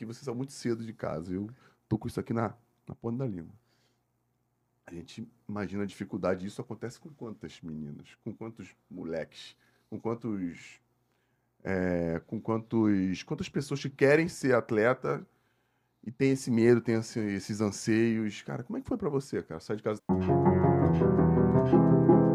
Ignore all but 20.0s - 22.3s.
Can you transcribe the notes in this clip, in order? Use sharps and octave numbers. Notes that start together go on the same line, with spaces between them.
F#2
C#3 F3
F#2
C#3 F3
E2
B2 G3
E2
B2 G3
C3
E3 G#3 C4
C3
E3 G#3 C4